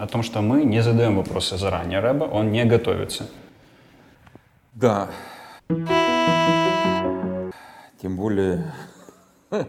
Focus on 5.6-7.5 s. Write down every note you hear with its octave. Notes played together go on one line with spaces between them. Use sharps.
E3
E4 F#4
B3
E3
E3
F#3
F#2
C#4
F#2